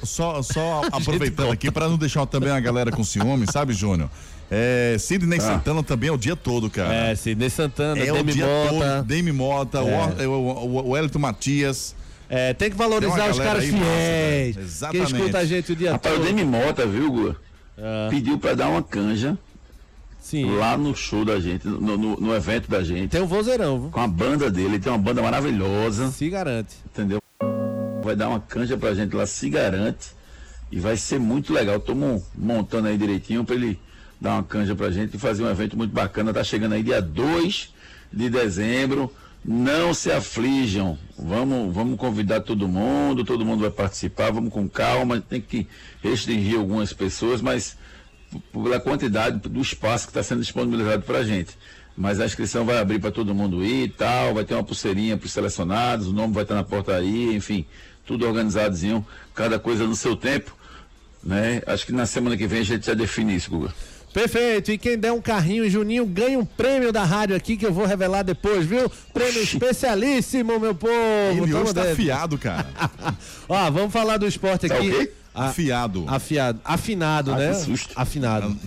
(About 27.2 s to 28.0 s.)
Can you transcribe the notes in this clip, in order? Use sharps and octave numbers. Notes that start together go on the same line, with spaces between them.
A2 G#3 B3 C#5